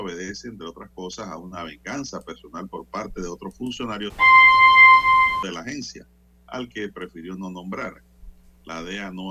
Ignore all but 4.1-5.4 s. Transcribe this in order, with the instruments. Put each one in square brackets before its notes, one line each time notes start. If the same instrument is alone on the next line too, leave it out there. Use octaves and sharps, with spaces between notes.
[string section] C6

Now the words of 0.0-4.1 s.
obedece, entre otras cosas, a una venganza personal por parte de otro funcionario